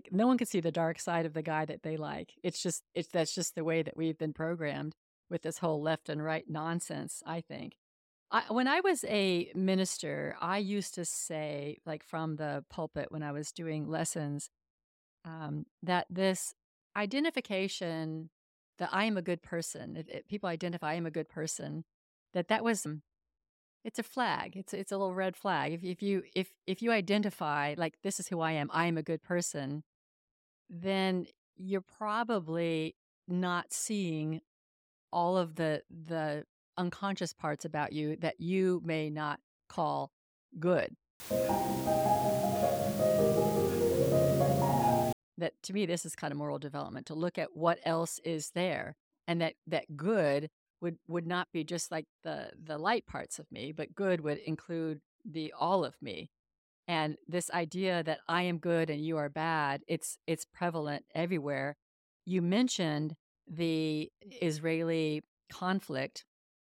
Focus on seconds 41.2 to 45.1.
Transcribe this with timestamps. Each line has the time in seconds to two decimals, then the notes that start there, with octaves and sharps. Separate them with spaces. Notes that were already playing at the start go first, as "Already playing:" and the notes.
41.30 C2 C5 D#5
41.49 C2 G5 A#5
41.68 C2
41.86 C2 D#5 G5
42.05 G3 F5 G#5
42.24 G3 D#5 G5
42.43 G2 F5
42.53 D#5
42.62 G3 C#5 F5
42.81 G#1
42.99 G3 C5 D#5
43.18 G#1 G4 A#4
43.37 G3 G#4
43.56 F2 G4 A#4
43.75 F2
43.81 A#4
43.91 C#3 C5
44.01 C#5
44.12 F2 C5 D#5
44.31 G3
44.40 C#5 F5
44.50 F2
44.62 A#5
44.68 A#2 F5 G#5
44.79 G#5
44.87 A#2 D#5 G5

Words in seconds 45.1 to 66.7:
That to me this is kind of moral development to look at what else is there and that that good would would not be just like the the light parts of me, but good would include the all of me and this idea that I am good and you are bad, it's it's prevalent everywhere. You mentioned the Israeli conflict.